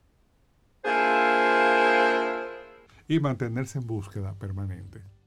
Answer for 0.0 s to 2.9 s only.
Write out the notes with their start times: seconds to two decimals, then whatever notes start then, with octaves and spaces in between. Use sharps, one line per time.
0.85 A#3 D4 E4 F4 G#4 C5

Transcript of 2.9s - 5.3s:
Y mantenerse en búsqueda permanente.